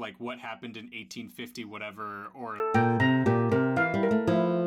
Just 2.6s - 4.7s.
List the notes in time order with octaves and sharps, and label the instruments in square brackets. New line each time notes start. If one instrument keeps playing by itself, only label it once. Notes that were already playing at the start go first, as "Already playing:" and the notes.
Already playing: [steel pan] A4
[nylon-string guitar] A#2 [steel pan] G5
[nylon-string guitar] C3 [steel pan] A#5
[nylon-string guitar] A#2 [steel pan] G4
[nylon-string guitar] C3 [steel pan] A#4
[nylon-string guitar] E3 [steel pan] F5
[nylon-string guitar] G3
[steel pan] A#4
[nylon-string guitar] A3
[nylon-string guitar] F3 [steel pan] E4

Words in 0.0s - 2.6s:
like what happened in 1850, whatever, or